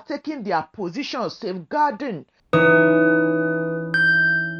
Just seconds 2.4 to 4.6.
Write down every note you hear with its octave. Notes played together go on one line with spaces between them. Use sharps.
E3 C#4 D#4 B4 D#6
G6